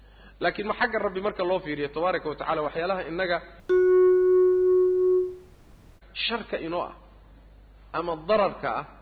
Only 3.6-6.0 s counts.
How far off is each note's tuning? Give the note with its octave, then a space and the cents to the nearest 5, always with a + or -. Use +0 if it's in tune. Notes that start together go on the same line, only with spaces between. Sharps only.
F#4 -15 C#6 -20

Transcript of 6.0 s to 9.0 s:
sharka inoo ah ama dararka ah